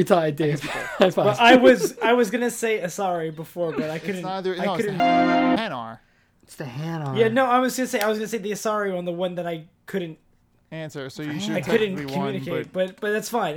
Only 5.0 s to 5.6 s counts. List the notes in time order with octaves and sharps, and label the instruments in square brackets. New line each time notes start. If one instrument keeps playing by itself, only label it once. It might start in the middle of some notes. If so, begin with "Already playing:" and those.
Already playing: [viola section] F3 C4 D#4 F5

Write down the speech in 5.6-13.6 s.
Hanar it's the Hanar. yeah, no, I was gonna say I was gonna say the Asari one, the one that I couldn't. Answer. So you should I couldn't technically won. communicate, But, but but that's fine.